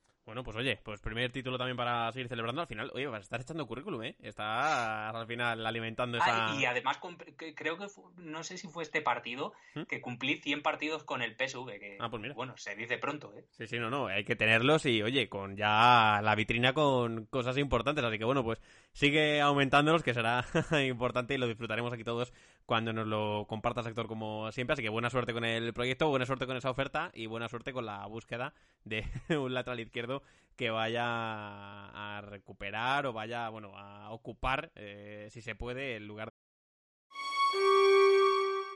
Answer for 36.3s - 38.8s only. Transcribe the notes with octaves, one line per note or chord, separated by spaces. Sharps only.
C#6
G4